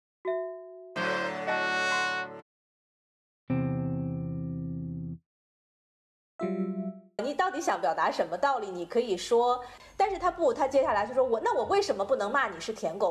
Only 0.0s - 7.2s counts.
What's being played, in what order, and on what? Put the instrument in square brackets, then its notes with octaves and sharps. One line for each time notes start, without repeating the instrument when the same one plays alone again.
[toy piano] F#4 E5
[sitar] A2 D3 F#3 [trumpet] C5
[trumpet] F#4 [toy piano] D#5 A5
[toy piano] F#5 C6
[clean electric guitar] E2 C3 C4
[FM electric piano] F#3 G3 F4 E5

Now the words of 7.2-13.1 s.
你到底想表达什么道理？你可以说，但是他不，他接下来就说我那我为什么不能骂你是舔狗？